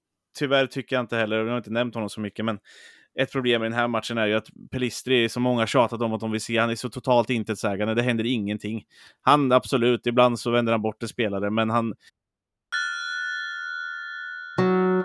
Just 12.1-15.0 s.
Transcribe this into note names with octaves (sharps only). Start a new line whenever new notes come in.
F6 F#6 A6
F#3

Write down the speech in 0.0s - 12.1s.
tyvärr tycker jag inte heller, jag har inte nämnt honom så mycket, men ett problem i den här matchen är ju att Pelistri, som många tjatat om att de vill se, han är så totalt intetsägande. Det händer ingenting. Han, absolut, ibland så vänder han bort en spelare, men han